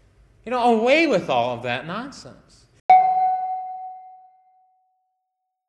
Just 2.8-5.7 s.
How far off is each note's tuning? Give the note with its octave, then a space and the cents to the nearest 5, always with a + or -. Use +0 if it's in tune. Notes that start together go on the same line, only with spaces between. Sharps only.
F#5 +15